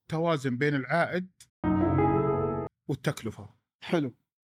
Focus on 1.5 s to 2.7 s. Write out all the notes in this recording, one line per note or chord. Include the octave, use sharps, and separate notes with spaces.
F#2 D#4
E4
C#3
G#4
F#2
A4
G#4
B3
A4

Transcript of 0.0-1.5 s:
توازن بين العائد